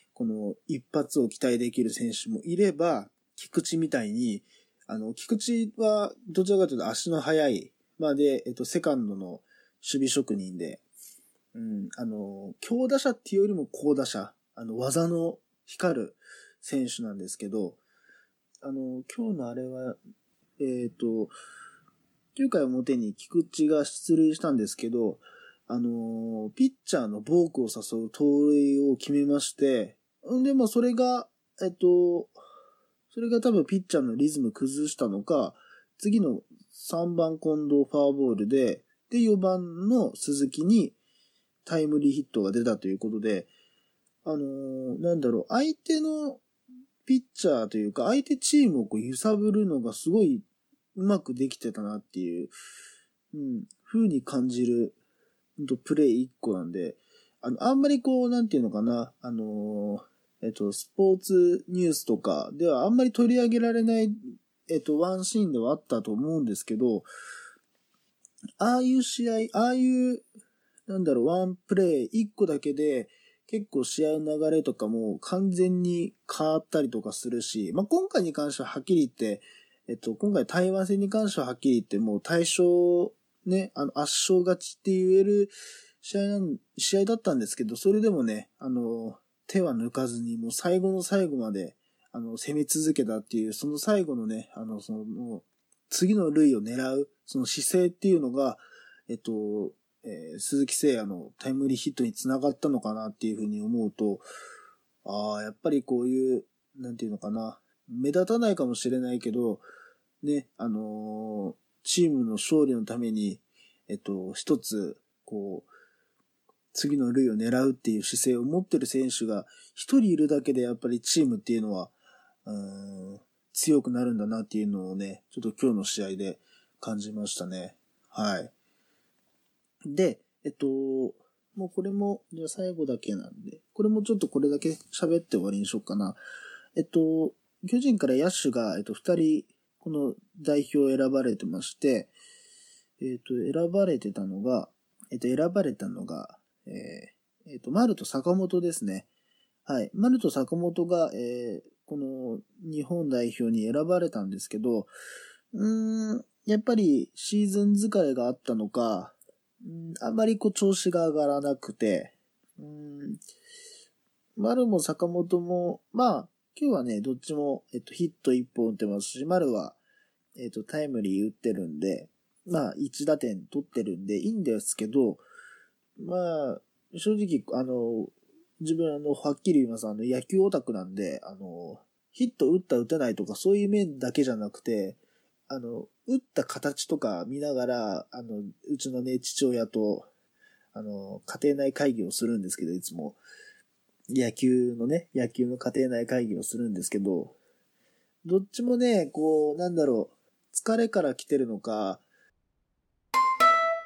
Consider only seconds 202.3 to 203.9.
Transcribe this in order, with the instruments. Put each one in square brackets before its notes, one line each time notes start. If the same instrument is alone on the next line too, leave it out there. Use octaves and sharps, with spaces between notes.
[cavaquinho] C6
E5